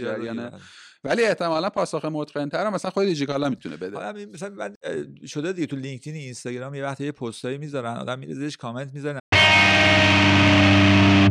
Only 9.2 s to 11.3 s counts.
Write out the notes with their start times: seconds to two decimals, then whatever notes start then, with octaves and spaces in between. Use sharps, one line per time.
9.33 G2 D#4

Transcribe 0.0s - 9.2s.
جریانه. ولی احتمالا پاسخ متقن‌تر مثلا خود دیجیکالا می‌تونه بده. مثلا شده دیگه تو لینکدین اینستاگرام یه وقتی یه پستایی می‌ذارن آدم میره زیرش کامنت می‌ذاره